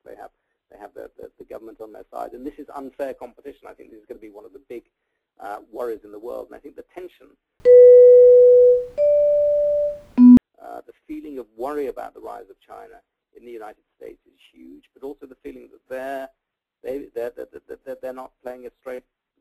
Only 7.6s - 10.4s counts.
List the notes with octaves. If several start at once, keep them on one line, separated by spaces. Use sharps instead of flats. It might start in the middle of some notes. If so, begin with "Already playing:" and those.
B4
D5
B3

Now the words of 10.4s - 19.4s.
uh, the feeling of worry about the rise of China in the United States is huge, but also the feeling that they're they, they're, they're, they're not playing a straight